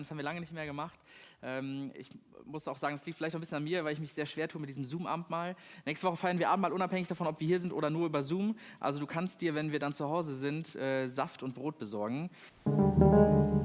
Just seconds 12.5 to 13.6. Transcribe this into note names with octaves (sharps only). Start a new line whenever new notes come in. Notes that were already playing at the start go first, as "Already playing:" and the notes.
D3 G#3
D#2 G3
F#3
D#2 G3
F3 G#3
D3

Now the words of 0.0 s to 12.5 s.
Das haben wir lange nicht mehr gemacht. Ähm, ich muss auch sagen, es liegt vielleicht auch ein bisschen an mir, weil ich mich sehr schwer tue mit diesem Zoom-Abendmahl. Nächste Woche feiern wir Abendmahl unabhängig davon, ob wir hier sind oder nur über Zoom. Also du kannst dir, wenn wir dann zu Hause sind, äh, Saft und Brot besorgen.